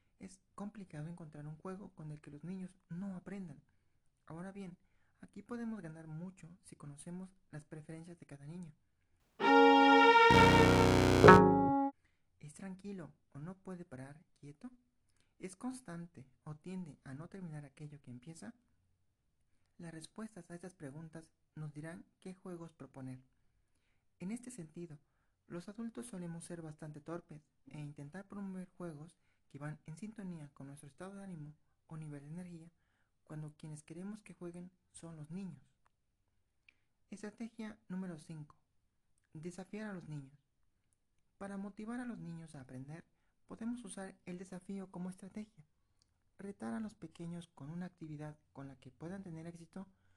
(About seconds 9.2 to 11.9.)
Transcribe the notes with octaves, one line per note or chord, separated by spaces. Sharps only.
C#4 A#4
B1 F#2 D#3
G#1 F#3 C#4